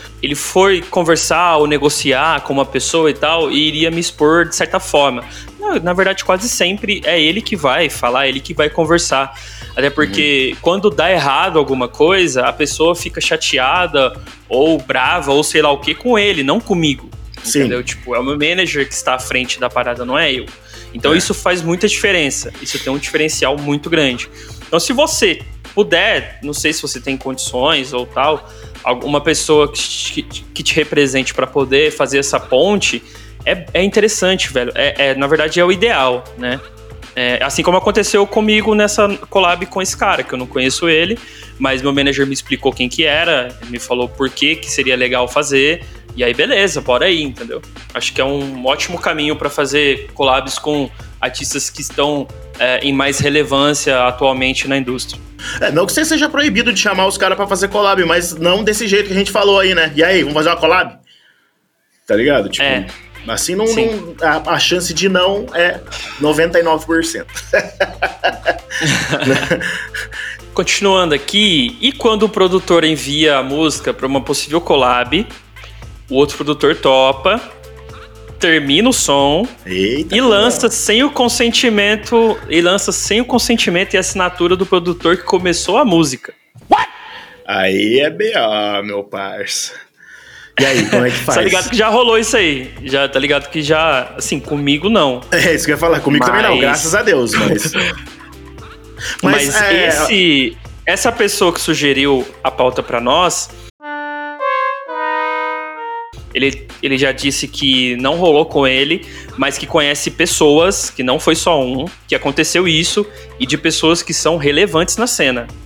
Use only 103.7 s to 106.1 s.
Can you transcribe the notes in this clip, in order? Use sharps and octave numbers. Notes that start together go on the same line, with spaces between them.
D4
C5 C#5
D#4 B4
A#4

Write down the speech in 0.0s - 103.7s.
ele foi conversar ou negociar com uma pessoa e tal, e iria me expor de certa forma. Não, na verdade, quase sempre é ele que vai falar, ele que vai conversar. Até porque quando dá errado alguma coisa, a pessoa fica chateada ou brava ou sei lá o que com ele, não comigo. Sim. Entendeu? Tipo, é o meu manager que está à frente da parada, não é eu. Então É. isso faz muita diferença. Isso tem um diferencial muito grande. Então, se você puder, não sei se você tem condições ou tal, alguma pessoa que, te- que te represente para poder fazer essa ponte, é, é interessante, velho. É, é, na verdade, é o ideal, né? É, assim como aconteceu comigo nessa collab com esse cara, que eu não conheço ele, mas meu manager me explicou quem que era, me falou por que que seria legal fazer, e aí beleza, bora aí, entendeu? Acho que é um ótimo caminho para fazer collabs com artistas que estão é, em mais relevância atualmente na indústria. É, não que você seja proibido de chamar os caras pra fazer collab, mas não desse jeito que a gente falou aí, né? E aí, vamos fazer uma collab? Tá ligado? Tipo, É. assim não, não- a, a chance de não é 99%. Continuando aqui, e quando o produtor envia a música para uma possível collab, o outro produtor topa, termina o som Eita. e lança sem o consentimento e lança sem o consentimento e assinatura do produtor que começou a música. Aí é BA, meu parça. E aí, como é que faz? Tá ligado que já rolou isso aí? Já tá ligado que já, assim, comigo não. É isso que eu ia falar. Comigo também não, Mas- graças a Deus, mas. Mas, é, esse essa pessoa que sugeriu a pauta pra nós,